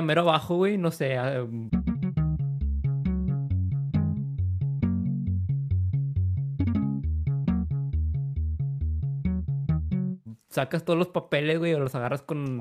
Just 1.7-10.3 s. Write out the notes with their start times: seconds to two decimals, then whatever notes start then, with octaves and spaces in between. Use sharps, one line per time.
1.72 C#2 F#3 A#3
1.87 F#3 A#3
1.95 C#3
2.03 F#3
2.17 C#2 D#3
2.39 C#3
2.61 C#2
2.84 C#3
3.05 C#2 F#3
3.28 C#3
3.50 F#2
3.71 C#3
3.94 F#2 D#3 G#3
4.17 C#3
4.38 F#2
4.61 C#3
4.82 F#2 F#3 A#3
5.05 C#3
5.27 F#2
5.49 C#3
5.71 F#2
5.93 C#3
6.16 F#2
6.37 C#3
6.59 F#2 C#4
6.67 A#3
6.75 G#3 C#4
6.82 C#3
7.03 D#2
7.27 C#3
7.48 D#2 F#3 A#3
7.71 C#3
7.93 D#2
8.14 C#3
8.36 D#2
8.59 C#3
8.81 D#2
9.03 C#3
9.25 D#2 F#3
9.48 C#3
9.69 D#2 D#3
9.91 C#3 F#3